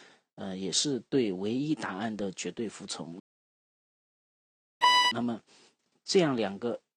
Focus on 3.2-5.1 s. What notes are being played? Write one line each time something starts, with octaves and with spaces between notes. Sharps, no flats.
B5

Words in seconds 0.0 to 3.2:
呃，也是对唯一答案的绝对服从。